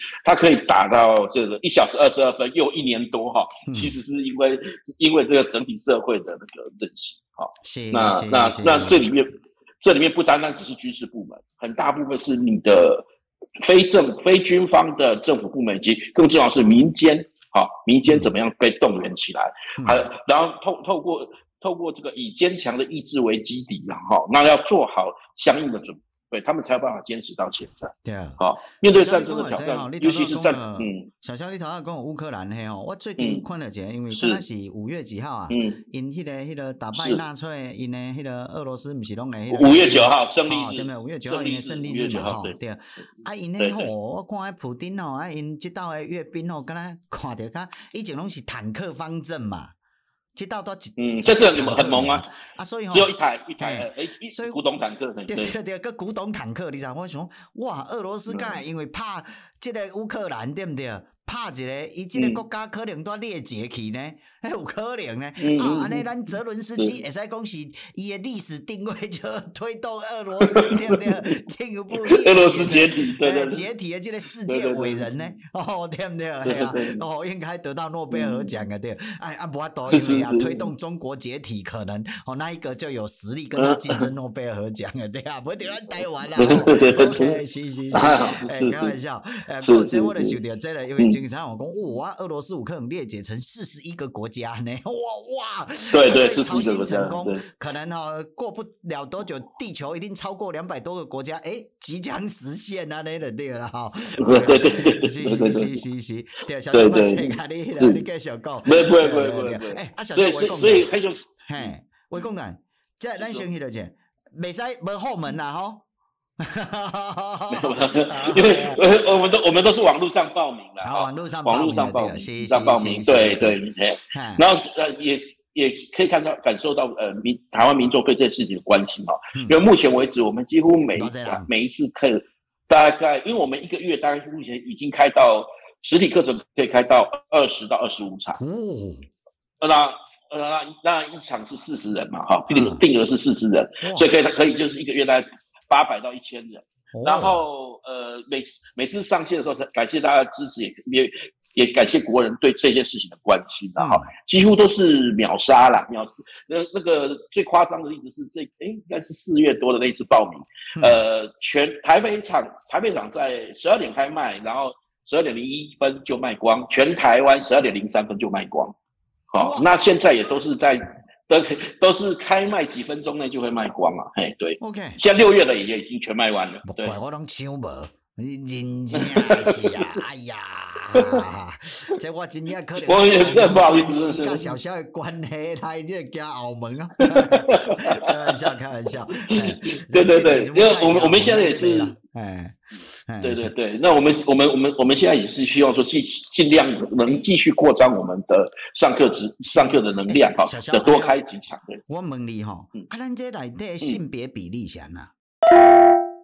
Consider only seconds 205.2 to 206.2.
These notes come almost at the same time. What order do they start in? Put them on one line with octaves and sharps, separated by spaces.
E5 F5 F4 G5